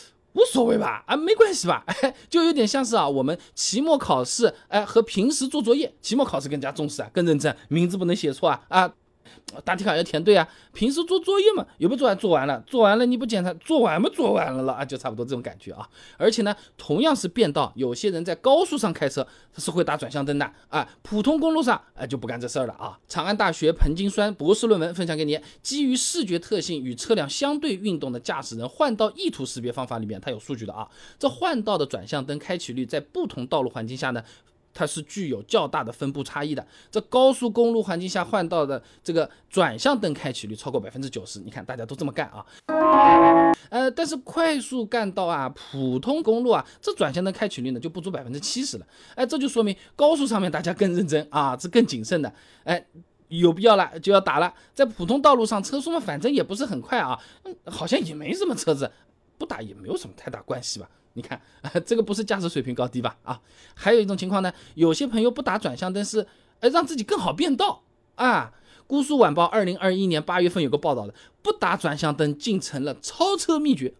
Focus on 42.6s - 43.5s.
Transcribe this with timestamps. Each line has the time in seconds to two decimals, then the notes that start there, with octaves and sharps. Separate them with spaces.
42.69 D#4
42.81 F4
42.92 C#4
43.04 E3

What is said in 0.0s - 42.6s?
无所谓吧？啊，没关系吧？哎，就有点像是啊，我们期末考试，哎，和平时做作业，期末考试更加重视啊，更认真，名字不能写错啊啊。答题卡要填对啊，平时做作业嘛，有没有做完？做完了，做完了你不检查，做完不做完了了啊，就差不多这种感觉啊。而且呢，同样是变道，有些人在高速上开车，他是会打转向灯的啊，普通公路上啊就不干这事儿了啊。长安大学彭金栓博士论文分享给你，基于视觉特性与车辆相对运动的驾驶人换道意图识别方法里面，它有数据的啊。这换道的转向灯开启率在不同道路环境下呢？它是具有较大的分布差异的。这高速公路环境下换道的这个转向灯开启率超过百分之九十，你看大家都这么干啊。